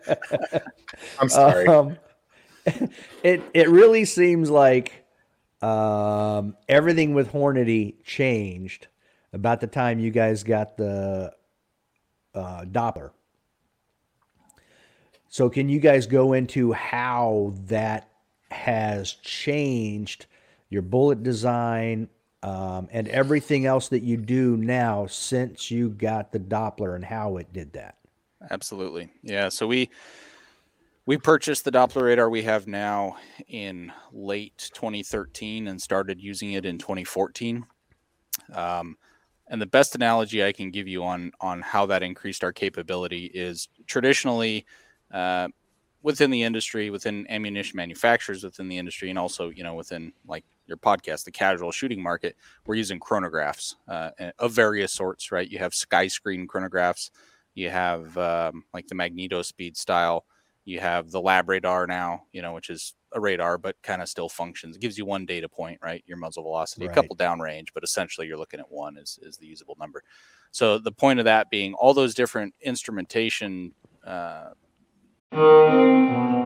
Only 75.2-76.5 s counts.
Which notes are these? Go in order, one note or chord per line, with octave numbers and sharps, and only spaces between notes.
D#3
C4
B2